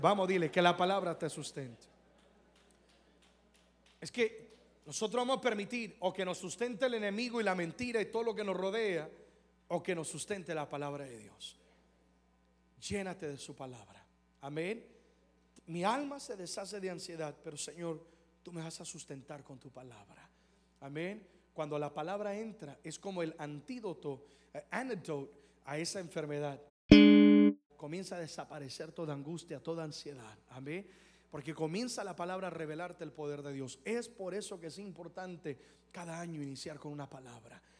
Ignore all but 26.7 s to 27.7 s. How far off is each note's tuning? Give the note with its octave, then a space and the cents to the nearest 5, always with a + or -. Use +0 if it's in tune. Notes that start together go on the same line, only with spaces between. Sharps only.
G#3 +0 D4 +0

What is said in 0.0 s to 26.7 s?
Vamos, dile que la palabra te sustente. Es que nosotros vamos a permitir o que nos sustente el enemigo y la mentira y todo lo que nos rodea, o que nos sustente la palabra de Dios. Llénate de su palabra. Amén. Mi alma se deshace de ansiedad, pero Señor, tú me vas a sustentar con tu palabra. Amén. Cuando la palabra entra, es como el antídoto, eh, antidote a esa enfermedad.